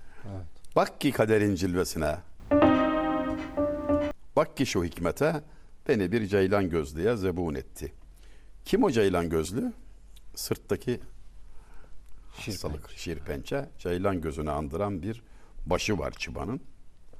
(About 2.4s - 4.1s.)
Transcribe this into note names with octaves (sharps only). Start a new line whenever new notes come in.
D4
C4 D#4
D4
D4